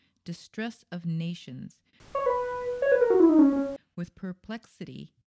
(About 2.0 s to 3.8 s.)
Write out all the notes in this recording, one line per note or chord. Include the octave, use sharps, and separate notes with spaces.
C#5
B4
C#5
B4
A#4
F#4
E4
D#4
C#4
C#4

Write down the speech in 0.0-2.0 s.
distress of nations,